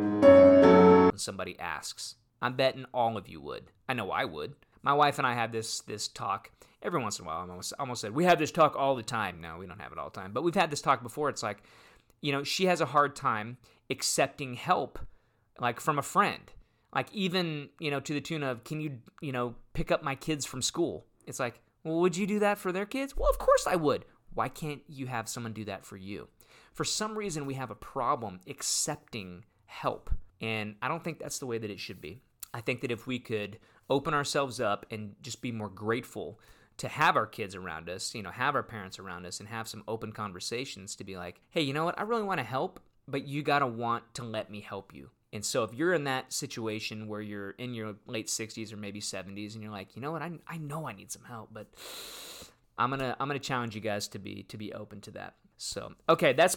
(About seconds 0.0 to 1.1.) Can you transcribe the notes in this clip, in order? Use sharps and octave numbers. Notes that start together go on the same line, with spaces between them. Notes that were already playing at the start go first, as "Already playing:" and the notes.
Already playing: G#2
F#2 C#5
F#3 A4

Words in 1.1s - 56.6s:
when somebody asks? I'm betting all of you would. I know I would. My wife and I have this this talk every once in a while. I almost almost said we have this talk all the time. No, we don't have it all the time, but we've had this talk before. It's like, you know, she has a hard time accepting help, like from a friend like even you know to the tune of can you you know pick up my kids from school? It's like well would you do that for their kids? Well of course i would. Why can't you have someone do that for you? For some reason we have a problem accepting help and i don't think that's the way that it should be. I think that if we could open ourselves up and just be more grateful to have our kids around us you know have our parents around us and have some open conversations to be like hey you know what? I really want to help but you got to want to let me help you and so if you're in that situation where you're in your late 60s or maybe 70s and you're like, you know what, I, I know I need some help, but I'm gonna I'm gonna challenge you guys to be to be open to that. So okay, that's